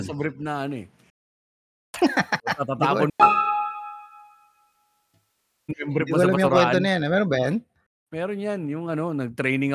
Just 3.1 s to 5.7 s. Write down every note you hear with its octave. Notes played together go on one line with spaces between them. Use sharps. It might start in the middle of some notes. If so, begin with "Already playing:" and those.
G#5 D#6 E6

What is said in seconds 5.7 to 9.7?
mo yung brief Hindi mo ko sa alam yung kwento basurahan. na yan. Meron ba yan? Meron yan. Yung ano, nag-training